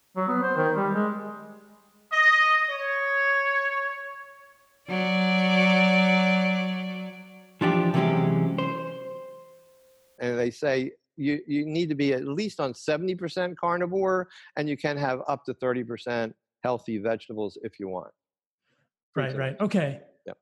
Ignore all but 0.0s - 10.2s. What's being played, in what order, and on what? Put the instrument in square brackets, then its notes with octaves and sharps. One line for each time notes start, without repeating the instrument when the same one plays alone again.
[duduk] F#3
B3
C5
D#3
G3
G#3
[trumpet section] D#5
C#5
[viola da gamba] F#3 D5
[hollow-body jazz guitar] E3 F3 D4 G4
C3 E3 F#3 G#3 C#4 G4
C5